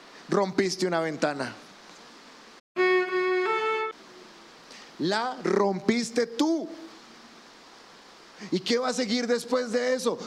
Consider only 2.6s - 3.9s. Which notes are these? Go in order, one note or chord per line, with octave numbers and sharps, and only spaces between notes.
F#4
F#4
A4